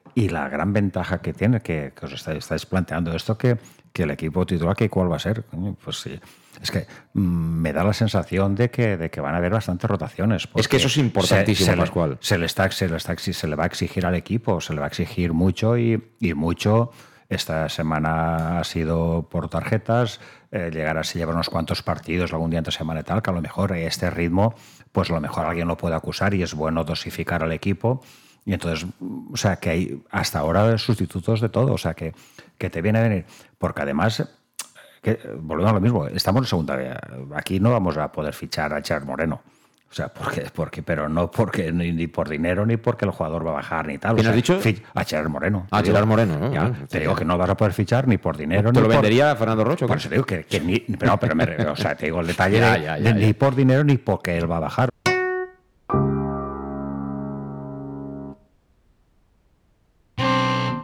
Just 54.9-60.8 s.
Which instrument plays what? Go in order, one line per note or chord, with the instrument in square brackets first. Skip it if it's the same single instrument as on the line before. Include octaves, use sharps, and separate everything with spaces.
[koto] F#4
[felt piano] C#2 G4 D6
[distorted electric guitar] B1 [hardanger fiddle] C4 D4